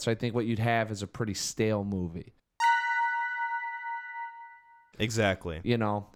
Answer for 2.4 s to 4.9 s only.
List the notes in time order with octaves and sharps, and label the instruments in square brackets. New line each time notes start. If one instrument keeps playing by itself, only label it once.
[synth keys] A#5 F#6 B6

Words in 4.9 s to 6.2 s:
Exactly. you know?